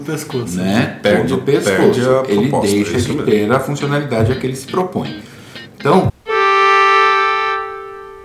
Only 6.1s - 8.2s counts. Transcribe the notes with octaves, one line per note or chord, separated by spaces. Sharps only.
G4 A4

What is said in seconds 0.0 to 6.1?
pescoço. Né? Perde- Ou no pescoço. perde a Ele deixa de ter a funcionalidade a que ele se propõe. Então,